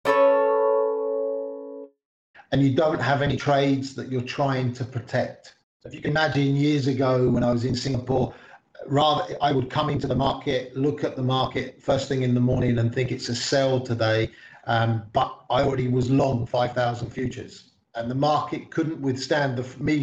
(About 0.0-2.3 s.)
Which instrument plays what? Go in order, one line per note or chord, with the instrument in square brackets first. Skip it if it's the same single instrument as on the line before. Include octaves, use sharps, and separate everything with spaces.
[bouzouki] C#4 A4 B4 C#5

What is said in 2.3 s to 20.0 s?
and you don't have any trades that you're trying to protect. If you can imagine years ago when I was in Singapore, rather I would come into the market, look at the market first thing in the morning and think it's a sell today. Um, but I already was long 5,000 futures and the market couldn't withstand the, me